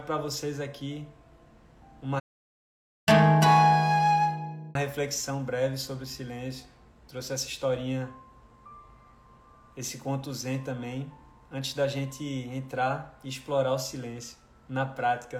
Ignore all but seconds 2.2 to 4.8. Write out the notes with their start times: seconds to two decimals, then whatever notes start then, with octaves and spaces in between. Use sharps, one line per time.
3.08 D#3 G#3 A3
3.42 F#4 B4 G#5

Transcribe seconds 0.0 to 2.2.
para vocês aqui uma